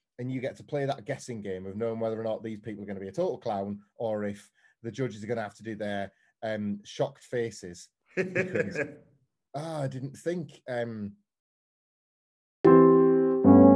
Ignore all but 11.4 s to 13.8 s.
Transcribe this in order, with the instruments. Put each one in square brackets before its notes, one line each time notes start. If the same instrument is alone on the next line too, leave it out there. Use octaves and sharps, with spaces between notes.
[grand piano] E3 C4 [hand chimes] G4
[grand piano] G2 [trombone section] A3 B3 C#4